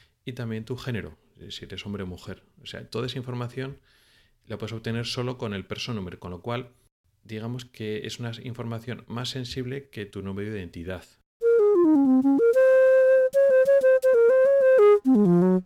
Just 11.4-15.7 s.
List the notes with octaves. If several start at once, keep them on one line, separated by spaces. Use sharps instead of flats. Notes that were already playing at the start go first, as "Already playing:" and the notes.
A#4
G#4
F4
D#4
C#4
C4
C#4
A#4
C5
C#5
C5
C#5
C5
C5
A#4
C5
C#5
C5
G#4
C4
G#3
F3
F#3